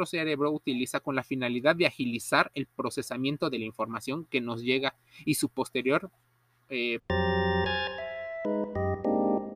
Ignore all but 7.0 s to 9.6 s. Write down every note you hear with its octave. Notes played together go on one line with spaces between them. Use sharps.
F2 F#3 G4 C5 A#5 A6
C5 G#5 F6 G#6 A6
E5
G#3 D#4 B4
F#2 G4 D#5
G#3 A#3 C4 D4 D#4 G4